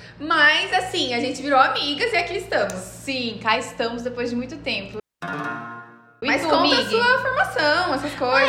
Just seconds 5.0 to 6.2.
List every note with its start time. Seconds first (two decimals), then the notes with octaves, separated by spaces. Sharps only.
5.22 F2
5.28 F#2
5.33 D3
5.39 G2
5.44 A#2